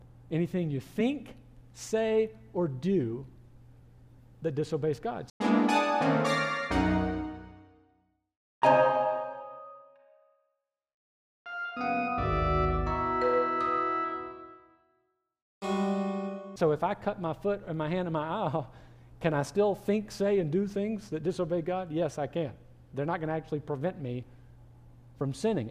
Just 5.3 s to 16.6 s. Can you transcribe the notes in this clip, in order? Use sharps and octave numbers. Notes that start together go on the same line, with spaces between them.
G#3 A#3 B3 D4 E4
D5 F#5 G#5 A5 D#6
D#3 A3 A#3 C4 C#4
C#5 D6 F6 A6 A#6 C7
B1 F#2 D#4 F#5
C5 C#5 D#5 G#5 A#5
F5
F#1 B3 B4 F5 F#5 D#6
G#1 D2 B2 D#3 B3 F#4 D5 E5
E4 D#5 A#5 C#6
B4
D#6
G3 G#3 F#4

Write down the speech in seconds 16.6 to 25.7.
So if I cut my foot and my hand and my eye, can I still think, say, and do things that disobey God? Yes, I can. They're not going to actually prevent me from sinning.